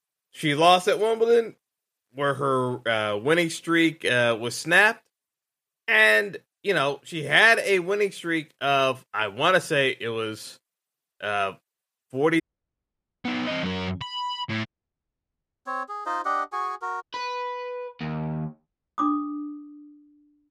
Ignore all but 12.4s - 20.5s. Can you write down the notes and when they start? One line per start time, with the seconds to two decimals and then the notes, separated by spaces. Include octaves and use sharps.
13.25 B3 D#4
13.47 C4 D#5
13.63 F#2 A#4
14.01 B5
14.49 A2
15.67 C4 C#5
15.89 G#4
16.06 D#4 F4 C5 D#5
16.25 D4 G4 D#5 F#5
16.52 F#4 G#4 G#5 C#6
16.82 F#4 A#4
17.14 B4
18.01 D#2
18.98 D4 D6 D#6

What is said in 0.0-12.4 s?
She lost at Wimbledon, where her uh, winning streak uh, was snapped, and you know she had a winning streak of I want to say it was uh, forty